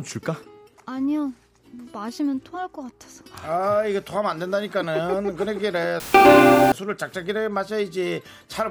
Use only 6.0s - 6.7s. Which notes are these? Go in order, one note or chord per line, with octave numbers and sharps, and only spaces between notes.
G4
C3 D4 F4